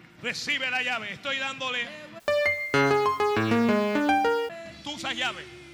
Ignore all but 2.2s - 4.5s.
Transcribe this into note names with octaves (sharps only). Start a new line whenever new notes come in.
D5
C7
C#3
G#4
C6
G#4
A2
A#3
G#3
D4
G5
A#4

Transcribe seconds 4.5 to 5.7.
tus llaves.